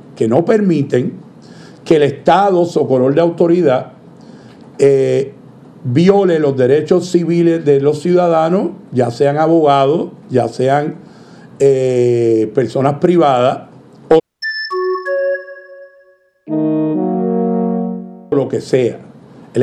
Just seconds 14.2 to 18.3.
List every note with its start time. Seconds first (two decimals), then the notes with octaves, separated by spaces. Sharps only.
14.42 A6
14.71 F#4
15.06 C#5
16.49 D#3 A3 D#4
16.94 F#3 A#3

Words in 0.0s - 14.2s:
que no permiten que el Estado, socorro de autoridad, eh, viole los derechos civiles de los ciudadanos, ya sean abogados, ya sean eh, personas privadas o